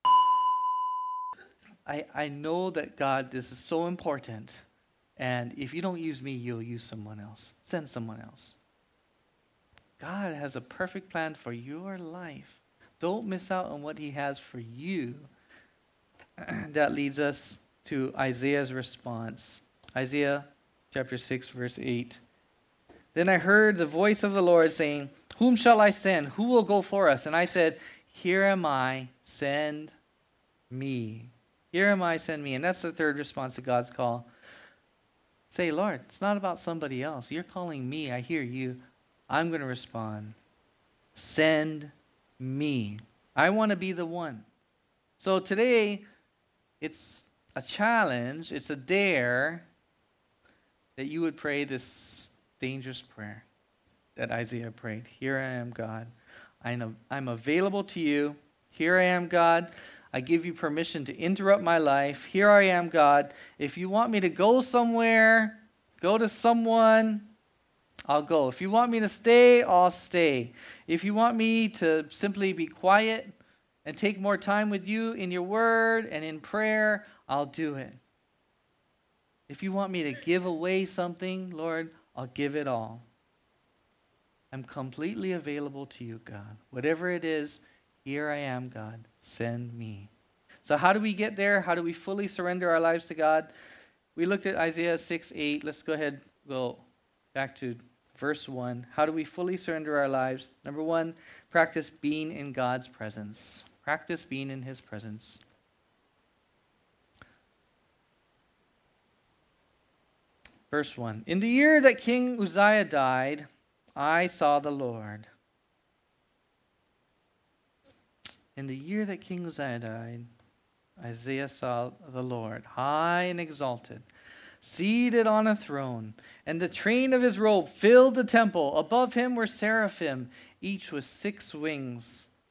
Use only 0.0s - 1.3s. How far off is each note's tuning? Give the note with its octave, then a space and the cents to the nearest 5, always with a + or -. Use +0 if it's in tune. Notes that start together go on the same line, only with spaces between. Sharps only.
B5 +30